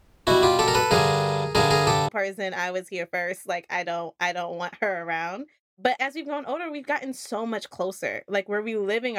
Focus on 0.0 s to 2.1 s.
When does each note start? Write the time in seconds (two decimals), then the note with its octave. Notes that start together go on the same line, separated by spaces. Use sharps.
0.27 B2 G3 E4 F#4
0.43 F4 G4
0.59 G4 A4
0.68 A#4
0.75 A4 B4
0.91 G2 D3 G3 G#4 A#4
1.55 G2 D3 G3 G#4 A#4
1.70 G#4 A#4
1.87 G4 A4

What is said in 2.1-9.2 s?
person? I was here first. Like, I don't, I don't want her around. But as we've grown older, we've gotten so much closer. Like we're reliving